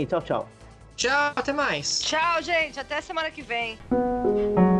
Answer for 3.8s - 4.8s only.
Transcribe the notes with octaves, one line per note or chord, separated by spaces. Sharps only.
B3
G#3
F#3